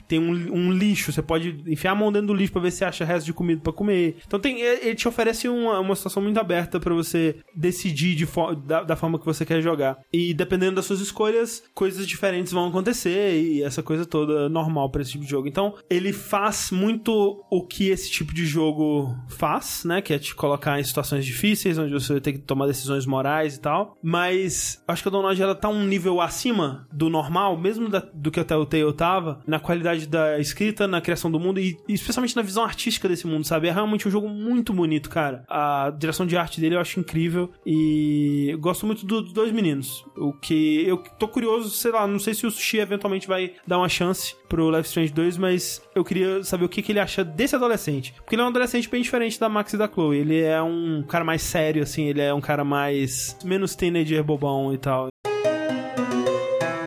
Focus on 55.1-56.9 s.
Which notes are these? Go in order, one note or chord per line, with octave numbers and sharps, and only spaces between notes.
G#4
D#4
C4
B3
F#4
C5
E3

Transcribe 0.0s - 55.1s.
Tem um, um lixo, você pode enfiar a mão dentro do lixo pra ver se acha resto de comida pra comer. Então tem, ele te oferece uma, uma situação muito aberta pra você decidir de da, da forma que você quer jogar. E dependendo das suas escolhas, coisas diferentes vão acontecer e essa coisa toda normal pra esse tipo de jogo. Então, ele faz muito o que esse tipo de jogo faz, né? Que é te colocar em situações difíceis, onde você vai ter que tomar decisões morais e tal. Mas acho que a Download ela tá um nível acima do normal, mesmo da- do que até o Telltale tava, na qualidade da escrita, na criação do mundo e, e especialmente na visão artística desse mundo, sabe? É realmente um jogo muito bonito, cara. A direção de arte dele eu acho incrível e gosto muito do- dos dois meninos. O que eu tô curioso, sei lá, não sei se o Sushi eventualmente vai dar uma chance pro Life Strange 2, mas eu queria saber o que, que ele acha desse adolescente. Porque ele é um adolescente bem diferente da Max e da Chloe. Ele é um cara mais sério, assim, ele é um cara mais. menos teenager bobão e tal.